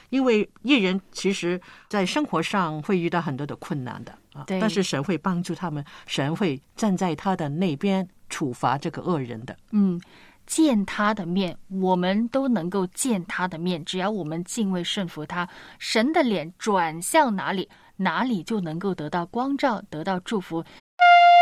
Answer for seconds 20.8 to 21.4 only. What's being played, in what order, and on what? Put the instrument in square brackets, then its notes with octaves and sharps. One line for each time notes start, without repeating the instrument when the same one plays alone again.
[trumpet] F5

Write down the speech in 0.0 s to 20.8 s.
因为艺人其实在生活上会遇到很多的困难的啊，但是神会帮助他们，神会站在他的那边处罚这个恶人的。嗯，见他的面，我们都能够见他的面，只要我们敬畏顺服他，神的脸转向哪里，哪里就能够得到光照，得到祝福，